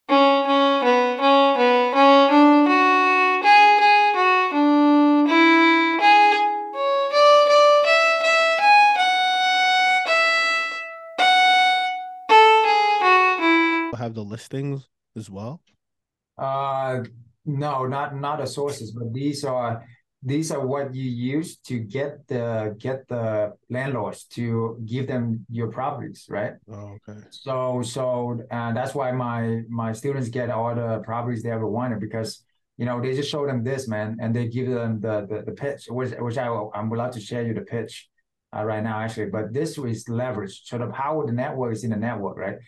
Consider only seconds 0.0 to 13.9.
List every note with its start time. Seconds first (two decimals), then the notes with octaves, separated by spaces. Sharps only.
0.09 C#4
0.47 C#4
0.84 B3
1.21 C#4
1.58 B3
1.95 C#4
2.31 D4
2.68 F#4
3.43 G#4
3.80 G#4
4.16 F#4
4.54 D4
5.28 E4
6.01 G#4
6.75 C#5
7.13 D5
7.49 D5
7.86 E5
8.23 E5
8.61 G#5
8.98 F#5
10.07 E5
11.18 F#5
12.29 A4
12.66 G#4
13.03 F#4
13.41 E4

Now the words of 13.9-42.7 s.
have the listings as well? Uh no not not the sources but these are these are what you use to get the get the landlords to give them your properties right? Oh, okay. So so uh, that's why my my students get all the properties they ever wanted because you know they just show them this man and they give them the the, the pitch which which I, i'm allowed to share you the pitch uh, right now actually. But this is leverage. So the power of the network is in the network right?